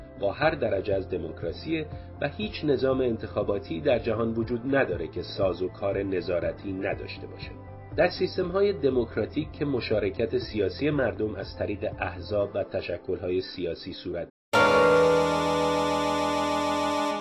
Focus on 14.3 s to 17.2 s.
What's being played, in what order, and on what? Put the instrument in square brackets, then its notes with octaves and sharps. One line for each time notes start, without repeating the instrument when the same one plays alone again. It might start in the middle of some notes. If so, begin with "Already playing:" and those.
[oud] E2 B4 C#5 [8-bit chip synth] G#3 D4 [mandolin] A#4 F5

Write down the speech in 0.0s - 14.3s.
با هر درجه از دموکراسی و هیچ نظام انتخاباتی در جهان وجود نداره که ساز و کار نظارتی نداشته باشه. در سیستم های دموکراتیک که مشارکت سیاسی مردم از طریق احزاب و تشکلهای سیاسی صورت